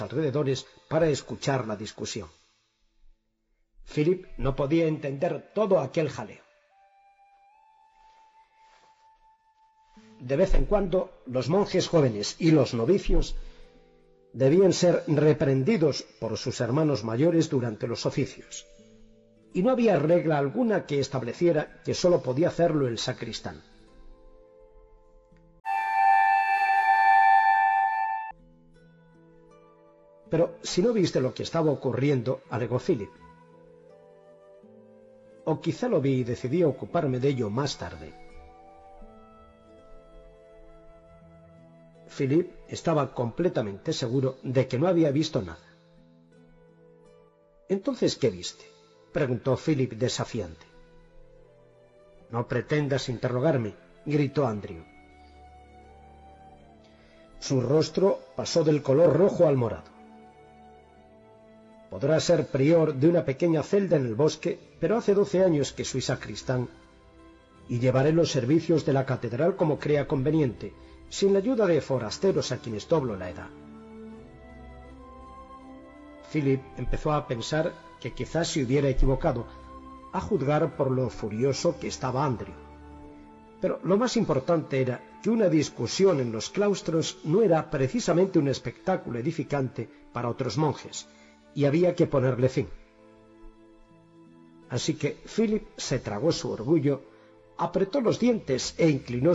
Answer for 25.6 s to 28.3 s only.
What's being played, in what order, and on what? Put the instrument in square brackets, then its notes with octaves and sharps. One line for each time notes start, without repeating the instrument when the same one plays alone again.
[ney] G5 [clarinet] A5